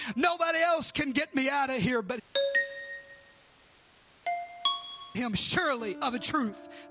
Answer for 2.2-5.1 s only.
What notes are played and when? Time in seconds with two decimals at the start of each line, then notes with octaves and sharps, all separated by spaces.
2.35 C#5
2.55 A#6
4.26 F5
4.65 C#6